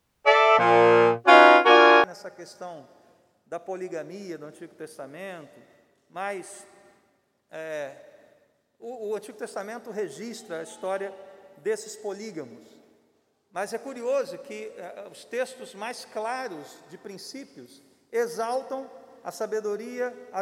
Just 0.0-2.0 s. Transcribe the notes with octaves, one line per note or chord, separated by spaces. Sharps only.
A4 D5 E5
A#2 F3
C#4 D#4 F4 F#4 B4 C#5
D4 F4 F#4 A#4 D5 G#5